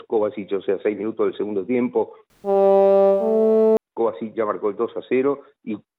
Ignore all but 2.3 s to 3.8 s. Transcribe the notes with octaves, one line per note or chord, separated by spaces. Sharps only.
G3
A3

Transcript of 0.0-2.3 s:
Kovacic, o sea, 6 minutos del segundo tiempo,